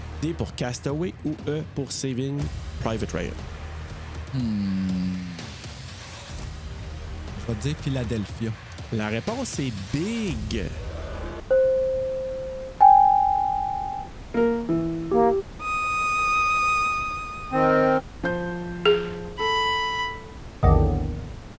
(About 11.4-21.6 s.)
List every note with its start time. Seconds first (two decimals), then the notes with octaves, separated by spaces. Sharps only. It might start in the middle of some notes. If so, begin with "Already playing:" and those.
11.51 C5
12.81 G5 G#5
14.34 A#3 A#4
14.69 E3
15.11 A#3 G4
15.61 D#6
17.52 D#3 C4
18.24 F3 C5 G6
18.86 G#4
19.39 A4 B5
20.63 A#1 E2 A2 D3 D#3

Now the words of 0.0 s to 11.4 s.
D pour Castaway ou E pour Saving Private Ryan. Je te dire Philadelphia? La réponse est Big.